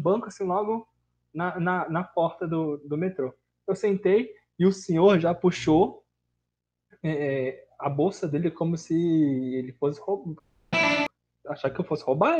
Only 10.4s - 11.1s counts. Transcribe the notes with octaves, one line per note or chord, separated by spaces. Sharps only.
E4
D4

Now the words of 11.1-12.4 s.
achar que eu fosse roubar